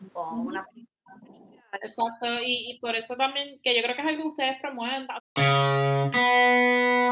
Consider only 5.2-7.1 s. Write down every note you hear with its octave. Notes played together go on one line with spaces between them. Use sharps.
C#3
B3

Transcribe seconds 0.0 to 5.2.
o a una Exacto, y, por eso también, que yo creo que es algo que ustedes promueven, o